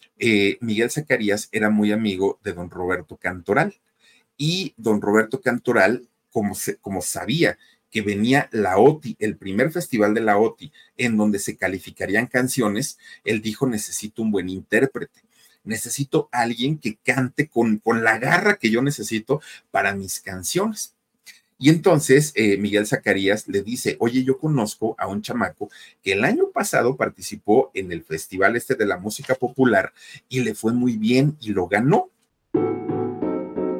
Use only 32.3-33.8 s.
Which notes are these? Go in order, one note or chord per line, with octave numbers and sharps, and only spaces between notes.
A2 E3 B3 F#4 A4
A2 E3 B3 F#4 A4
F#3 C4 D#4 A4
F#3 C4 D#4 A4